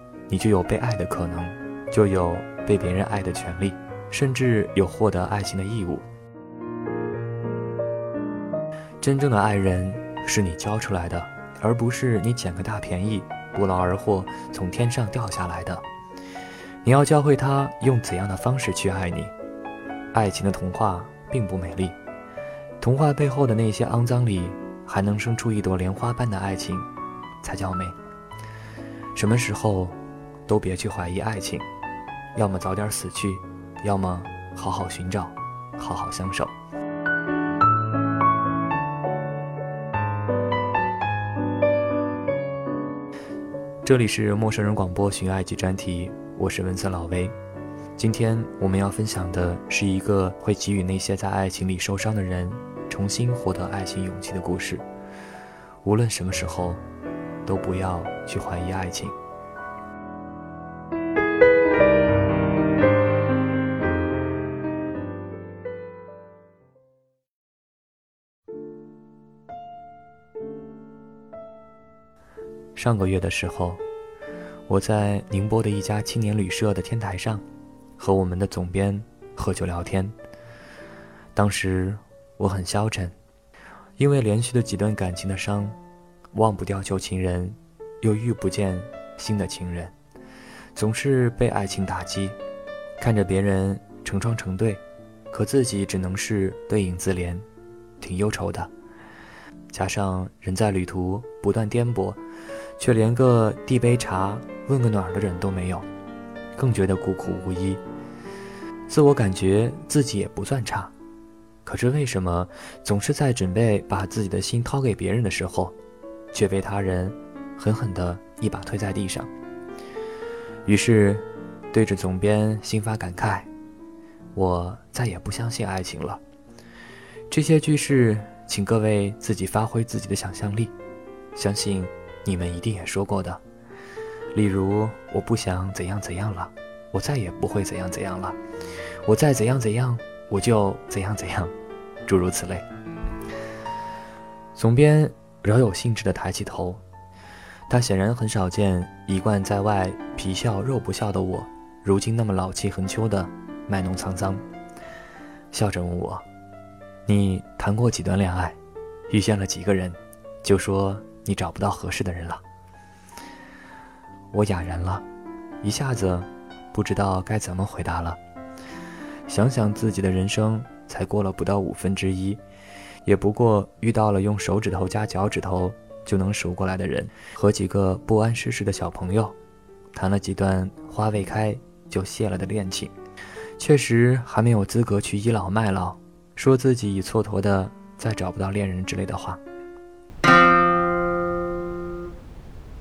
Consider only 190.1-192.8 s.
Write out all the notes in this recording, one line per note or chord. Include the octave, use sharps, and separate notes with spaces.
F3 C4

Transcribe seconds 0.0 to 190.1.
你就有被爱的可能，就有被别人爱的权利，甚至有获得爱情的义务。真正的爱人是你教出来的，而不是你捡个大便宜、不劳而获从天上掉下来的。你要教会他用怎样的方式去爱你。爱情的童话并不美丽，童话背后的那些肮脏里，还能生出一朵莲花般的爱情，才叫美。什么时候，都别去怀疑爱情，要么早点死去，要么好好寻找，好好相守。这里是陌生人广播寻爱记专题。我是文森老威，今天我们要分享的是一个会给予那些在爱情里受伤的人重新获得爱情勇气的故事。无论什么时候，都不要去怀疑爱情。上个月的时候。我在宁波的一家青年旅社的天台上，和我们的总编喝酒聊天。当时我很消沉，因为连续的几段感情的伤，忘不掉旧情人，又遇不见新的情人，总是被爱情打击。看着别人成双成对，可自己只能是对影自怜，挺忧愁的。加上人在旅途不断颠簸，却连个递杯茶。问个暖的人都没有，更觉得孤苦无依。自我感觉自己也不算差，可是为什么总是在准备把自己的心掏给别人的时候，却被他人狠狠的一把推在地上？于是，对着总编心发感慨：我再也不相信爱情了。这些句式，请各位自己发挥自己的想象力，相信你们一定也说过的。例如，我不想怎样怎样了，我再也不会怎样怎样了，我再怎样怎样，我就怎样怎样，诸如此类。总编饶有兴致地抬起头，他显然很少见一贯在外皮笑肉不笑的我，如今那么老气横秋的卖弄沧桑，笑着问我：“你谈过几段恋爱，遇见了几个人，就说你找不到合适的人了？”我哑然了，一下子不知道该怎么回答了。想想自己的人生才过了不到五分之一，也不过遇到了用手指头加脚趾头就能数过来的人，和几个不谙世事的小朋友，谈了几段花未开就谢了的恋情，确实还没有资格去倚老卖老，说自己已蹉跎的再找不到恋人之类的话。